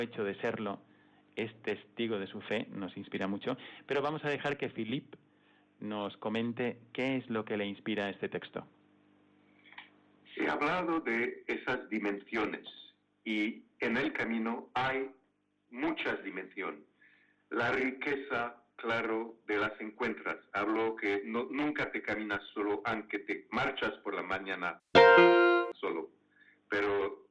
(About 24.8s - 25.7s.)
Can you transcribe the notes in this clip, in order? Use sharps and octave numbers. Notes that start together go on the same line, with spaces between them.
A#4 C5 F5
F4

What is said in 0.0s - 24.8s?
hecho de serlo, es testigo de su fe, nos inspira mucho, pero vamos a dejar que Philip nos comente qué es lo que le inspira a este texto. He hablado de esas dimensiones y en el camino hay muchas dimensiones. La riqueza, claro, de las encuentras. Hablo que no, nunca te caminas solo, aunque te marchas por la mañana